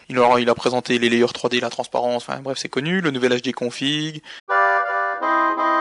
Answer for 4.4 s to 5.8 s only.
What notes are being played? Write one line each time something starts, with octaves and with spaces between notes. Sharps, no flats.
G4 B4 D5 F5
G4 B4 D5 F5
C4 E4 G#4 C5 D#5
C4 E4 G#4 C5 D#5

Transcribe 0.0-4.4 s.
Il a, il a présenté les layers 3D, la transparence, enfin bref, c'est connu. Le nouvel HD config,